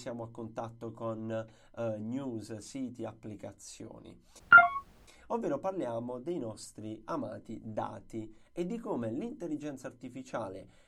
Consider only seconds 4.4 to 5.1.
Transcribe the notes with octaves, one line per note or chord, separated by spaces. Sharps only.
F6
F5
C#6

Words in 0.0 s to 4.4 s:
siamo a contatto con uh, news, siti, applicazioni,